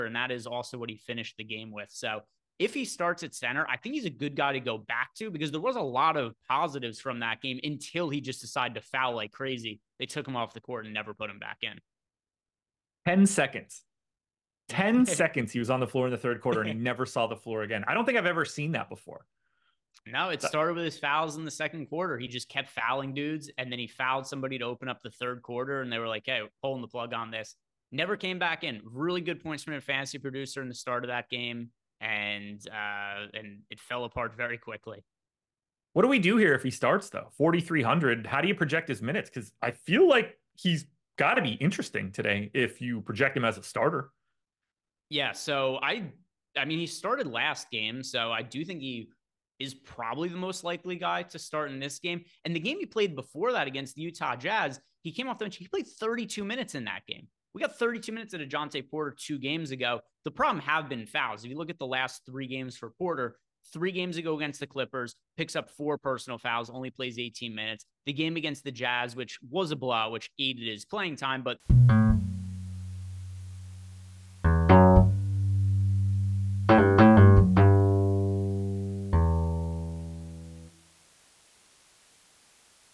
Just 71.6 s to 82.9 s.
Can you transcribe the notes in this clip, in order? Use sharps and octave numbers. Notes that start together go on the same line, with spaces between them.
B2
A2
F#2
E2
F#2
G2
A2
G2
A2
G2
F#2
G2
E2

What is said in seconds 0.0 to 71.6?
And that is also what he finished the game with. So if he starts at center, I think he's a good guy to go back to because there was a lot of positives from that game until he just decided to foul like crazy. They took him off the court and never put him back in. 10 seconds. 10 seconds he was on the floor in the third quarter and he never saw the floor again. I don't think I've ever seen that before. No, it started with his fouls in the second quarter. He just kept fouling dudes, and then he fouled somebody to open up the third quarter, and they were like, "Hey, pulling the plug on this." Never came back in. Really good points from a fantasy producer in the start of that game, and uh, and it fell apart very quickly. What do we do here if he starts though? Forty three hundred. How do you project his minutes? Because I feel like he's got to be interesting today if you project him as a starter. Yeah. So I, I mean, he started last game, so I do think he is probably the most likely guy to start in this game. And the game he played before that against the Utah Jazz, he came off the bench. He played 32 minutes in that game. We got 32 minutes at a Jontay Porter two games ago. The problem have been fouls. If you look at the last three games for Porter, three games ago against the Clippers, picks up four personal fouls, only plays 18 minutes. The game against the Jazz, which was a blowout, which aided his playing time, but